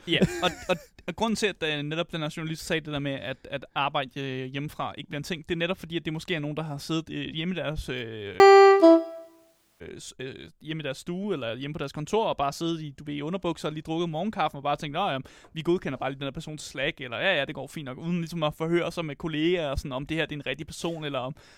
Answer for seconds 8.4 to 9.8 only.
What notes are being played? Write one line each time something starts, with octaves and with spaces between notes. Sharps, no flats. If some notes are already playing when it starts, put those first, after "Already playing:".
Already playing: G4
E4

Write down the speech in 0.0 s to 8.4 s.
Ja, og, og, og grunden til, at uh, netop den her journalist sagde det der med, at, at arbejde uh, hjemmefra ikke bliver en ting, det er netop fordi, at det måske er nogen, der har siddet uh, hjemme, i deres, uh,